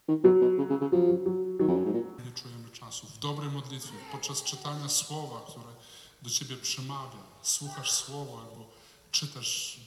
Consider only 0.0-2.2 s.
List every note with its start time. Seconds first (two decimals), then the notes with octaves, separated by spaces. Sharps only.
0.08 D#3
0.24 B2 F#3
0.41 B2
0.58 C#3
0.70 C#3
0.81 C#3
0.92 F3 F#3
1.09 F#3
1.26 F#3
1.59 D#3 F#3
1.68 F2
1.77 F#2
1.85 G#2
1.94 A#2